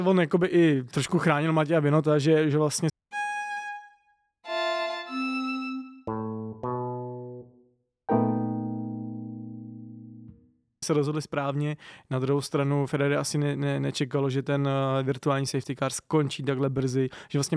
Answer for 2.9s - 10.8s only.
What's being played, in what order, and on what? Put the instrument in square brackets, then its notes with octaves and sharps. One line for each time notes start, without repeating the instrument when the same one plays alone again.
[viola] G#5
[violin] F4 A5 [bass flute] E5
[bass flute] C4 [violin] E6
[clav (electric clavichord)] A2
B2
[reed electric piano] A#2 A3 B3 D#4 A#4 G5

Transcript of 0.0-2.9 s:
on jakoby i trošku chránil Matěja Binota, že, že vlastně